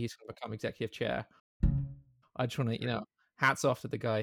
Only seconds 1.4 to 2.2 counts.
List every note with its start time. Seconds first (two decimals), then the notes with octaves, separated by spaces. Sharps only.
1.63 C#3